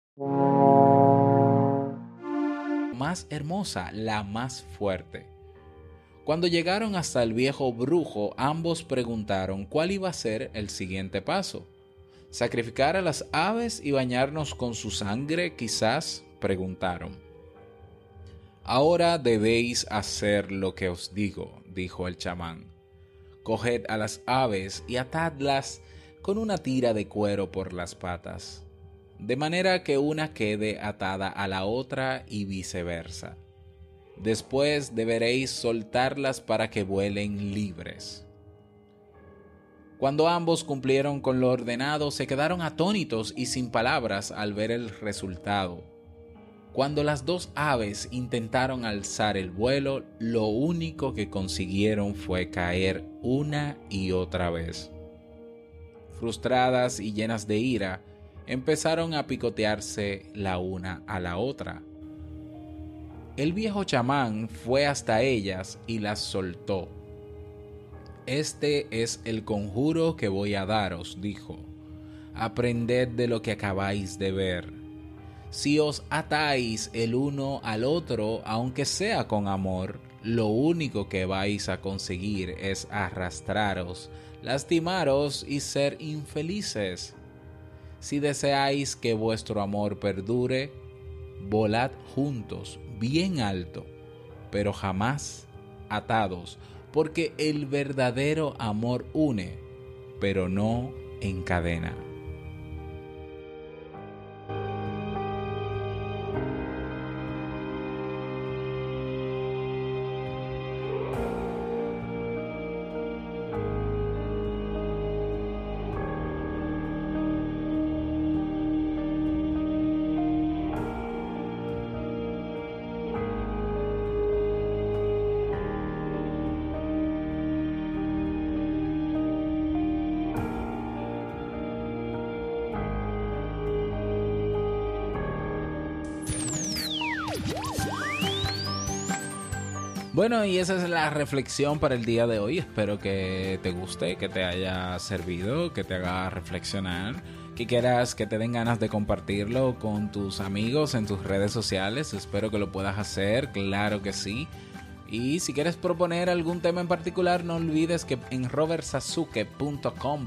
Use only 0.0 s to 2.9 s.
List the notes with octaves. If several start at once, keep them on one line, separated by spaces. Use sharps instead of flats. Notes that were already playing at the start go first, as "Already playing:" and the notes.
A#2 C#3 F3
D4 F4